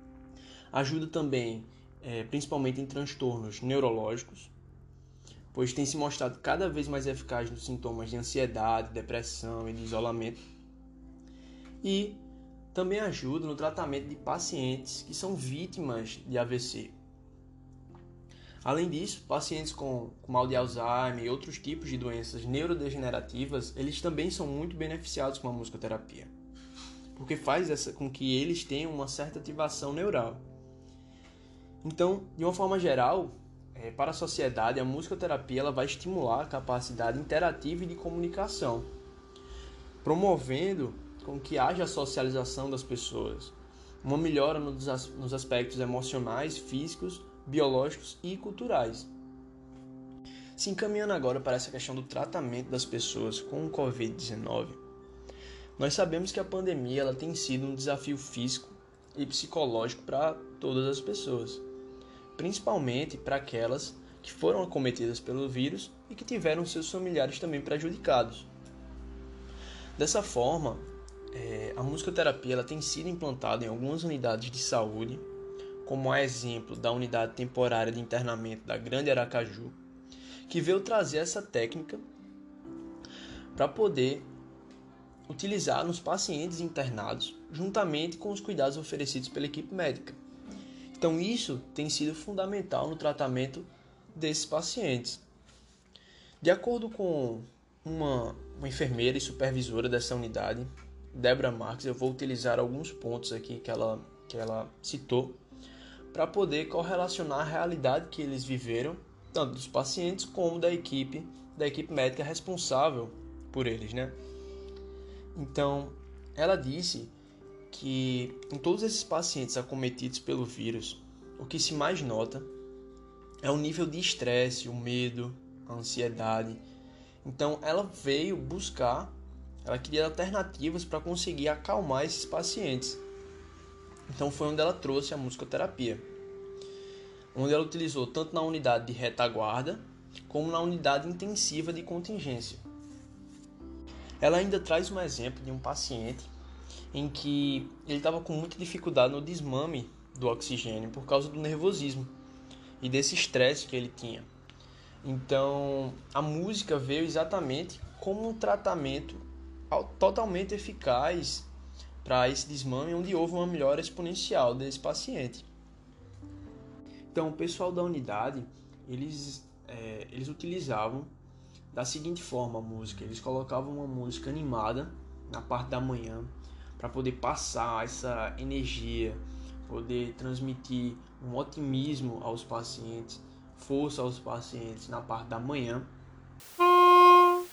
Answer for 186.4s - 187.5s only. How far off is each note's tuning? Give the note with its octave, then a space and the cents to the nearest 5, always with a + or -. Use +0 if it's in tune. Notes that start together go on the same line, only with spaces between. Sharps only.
F4 +30